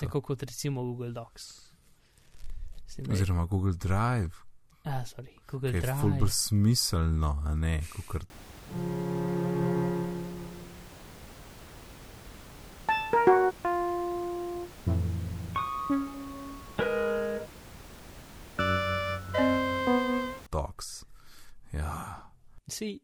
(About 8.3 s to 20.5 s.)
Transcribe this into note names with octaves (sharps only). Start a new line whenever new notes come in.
C#3 F3
A5
A#4
F#4
F4
F2 A2 E3
C#6 D#6
C#4
G#3 A#4 B4 D#5
F#2 D5 E6 F#6
C4 C5 D5 D#5
B3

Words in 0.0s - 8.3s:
Tako kot recimo Google Docs. Mislim, je- Oziroma Google Drive, Ah, sorry, Google ki je Drive. ful bolj smiselno, a ne Google